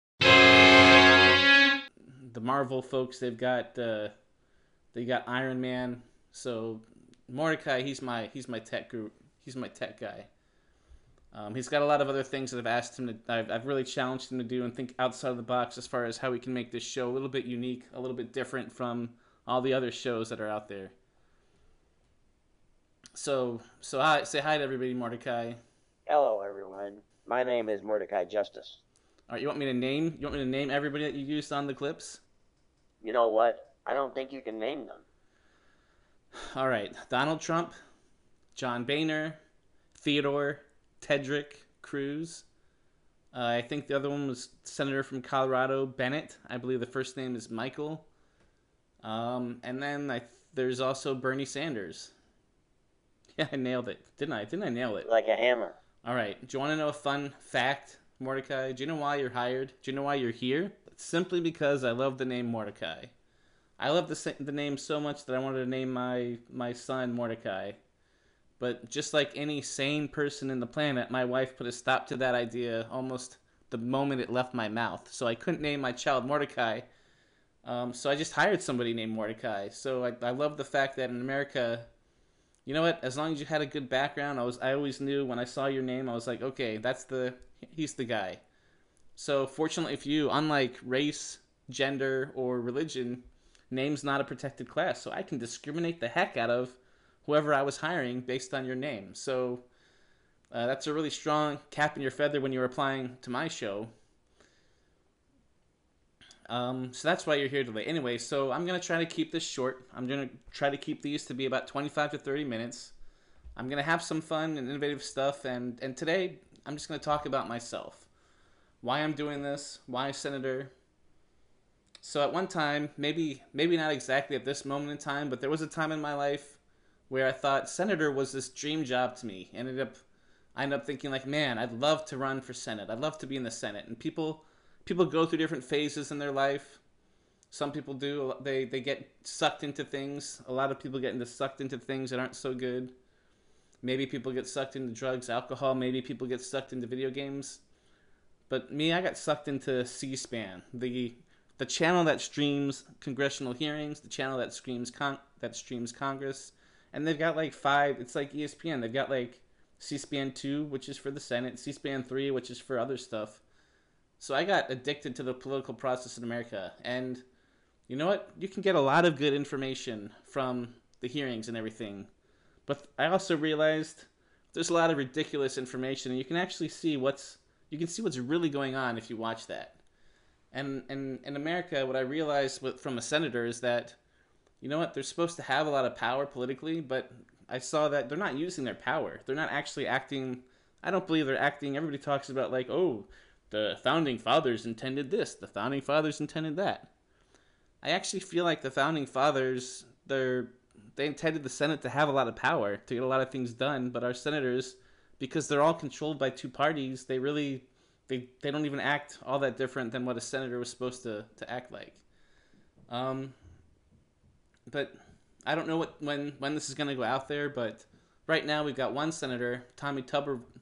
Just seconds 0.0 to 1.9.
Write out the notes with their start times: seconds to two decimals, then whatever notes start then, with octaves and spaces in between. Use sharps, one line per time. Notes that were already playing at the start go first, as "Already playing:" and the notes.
0.22 F#2 G#4 A4 C5
0.92 C#4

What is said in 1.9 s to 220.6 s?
the Marvel folks, they've got uh, they got Iron Man. So Mordecai, he's my he's my tech guru. He's my tech guy. Um, he's got a lot of other things that I've asked him to. I've, I've really challenged him to do and think outside of the box as far as how we can make this show a little bit unique, a little bit different from all the other shows that are out there. So, so hi, say hi to everybody, Mordecai. Hello, everyone. My name is Mordecai Justice. All right, you want me to name? You want me to name everybody that you used on the clips? You know what? I don't think you can name them. All right, Donald Trump, John Boehner, Theodore, Tedrick, Cruz. Uh, I think the other one was Senator from Colorado, Bennet. I believe the first name is Michael. Um, and then I, there's also Bernie Sanders. Yeah, I nailed it. Didn't I? Didn't I nail it? Like a hammer. All right. Do you want to know a fun fact, Mordecai? Do you know why you're hired? Do you know why you're here? It's simply because I love the name Mordecai. I love the the name so much that I wanted to name my my son Mordecai. But just like any sane person in the planet, my wife put a stop to that idea almost the moment it left my mouth. So I couldn't name my child Mordecai um, so I just hired somebody named Mordecai. So I, I love the fact that in America, you know what? As long as you had a good background, I was I always knew when I saw your name, I was like, okay, that's the he's the guy. So fortunately for you, unlike race, gender, or religion, name's not a protected class. So I can discriminate the heck out of whoever I was hiring based on your name. So uh, that's a really strong cap in your feather when you're applying to my show. Um, so that's why you're here today. Anyway, so I'm gonna try to keep this short. I'm gonna try to keep these to be about 25 to 30 minutes. I'm gonna have some fun and innovative stuff, and and today I'm just gonna talk about myself, why I'm doing this, why senator. So at one time, maybe maybe not exactly at this moment in time, but there was a time in my life where I thought senator was this dream job to me. Ended up, I ended up thinking like, man, I'd love to run for senate. I'd love to be in the senate, and people people go through different phases in their life. Some people do. They they get sucked into things. A lot of people get into sucked into things that aren't so good. Maybe people get sucked into drugs, alcohol. Maybe people get sucked into video games. But me, I got sucked into C-SPAN, the the channel that streams congressional hearings, the channel that streams con- that streams Congress, and they've got like five. It's like ESPN. They've got like C-SPAN two, which is for the Senate, C-SPAN three, which is for other stuff so I got addicted to the political process in America. And, you know what? You can get a lot of good information from the hearings and everything. But I also realized there's a lot of ridiculous information, and you can actually see what's you can see what's really going on if you watch that. And and in America, what I realized from a senator is that you know what they're supposed to have a lot of power politically, but I saw that they're not using their power. They're not actually acting. I don't believe they're acting. Everybody talks about like, oh, the founding fathers intended this. The founding fathers intended that. I actually feel like the founding fathers they're they intended the Senate to have a lot of power to get a lot of things done, but our senators, because they're all controlled by two parties, they really they they don't even act all that different than what a senator was supposed to to act like. Um, but I don't know what when when this is going to go out there, but right now we've got one senator, Tommy Tuber,